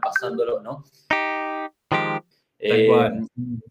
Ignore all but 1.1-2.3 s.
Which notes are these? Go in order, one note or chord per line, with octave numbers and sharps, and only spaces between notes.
D#4 G4
D#3 F3 G#3 G4